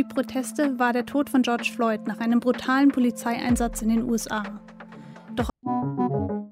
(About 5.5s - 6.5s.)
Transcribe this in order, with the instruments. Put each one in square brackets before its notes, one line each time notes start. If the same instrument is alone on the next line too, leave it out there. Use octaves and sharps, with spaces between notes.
[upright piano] B2 [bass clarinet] B3
[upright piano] C#3
[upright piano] F#3 [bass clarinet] B3
[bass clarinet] C#3
[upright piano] G#3
[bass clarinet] F#2
[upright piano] G#3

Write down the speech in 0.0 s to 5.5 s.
die Proteste war der Tod von George Floyd nach einem brutalen Polizeieinsatz in den USA. Doch